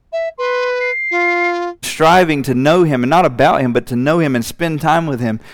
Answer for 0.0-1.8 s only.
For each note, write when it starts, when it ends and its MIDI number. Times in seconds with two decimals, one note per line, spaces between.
0.13 0.29 76
0.38 0.91 71
0.38 0.68 84
0.81 1.49 96
1.11 1.69 65